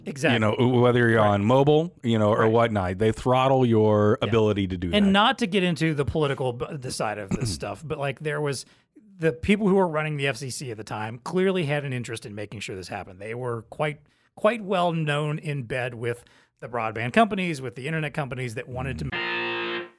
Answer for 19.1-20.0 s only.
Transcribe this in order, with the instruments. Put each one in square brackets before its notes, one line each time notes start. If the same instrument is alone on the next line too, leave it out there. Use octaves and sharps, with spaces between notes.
[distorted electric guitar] F3 A#4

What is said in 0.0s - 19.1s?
Exactly. You know, whether you're on mobile, you know, or Right. whatnot, they throttle your ability to do and that. not to get into the political the side of this stuff, but like there was the people who were running the FCC at the time clearly had an interest in making sure this happened. They were quite quite well known in bed with the broadband companies, with the internet companies that wanted to mm-hmm.